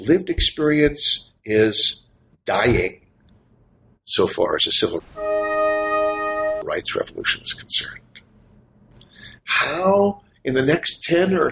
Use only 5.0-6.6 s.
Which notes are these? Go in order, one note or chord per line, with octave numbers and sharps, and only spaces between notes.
D#4 G#4 D#5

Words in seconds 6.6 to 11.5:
rights revolution is concerned. How, in the next 10 or